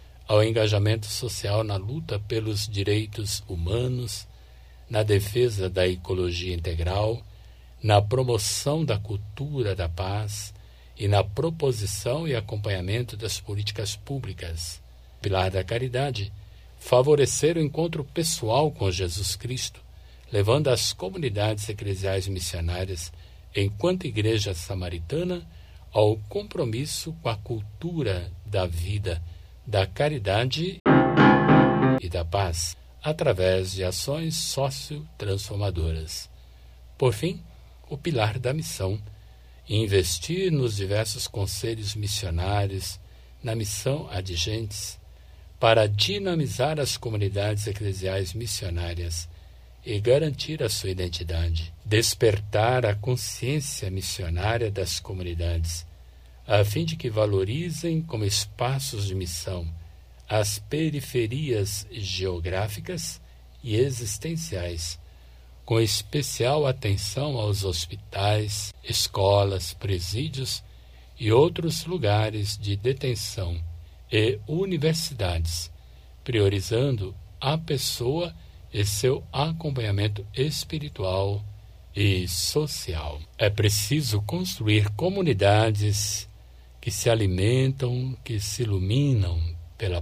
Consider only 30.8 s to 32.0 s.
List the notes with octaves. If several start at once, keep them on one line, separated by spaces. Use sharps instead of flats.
C#2 C3 D#3
C#2 C3 D#3
C#2 C3 D#3
C3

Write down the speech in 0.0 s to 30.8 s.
ao engajamento social na luta pelos direitos humanos, na defesa da ecologia integral, na promoção da cultura da paz e na proposição e acompanhamento das políticas públicas. Pilar da caridade, favorecer o encontro pessoal com Jesus Cristo, levando as comunidades eclesiais missionárias, enquanto igreja samaritana, ao compromisso com a cultura da vida, da caridade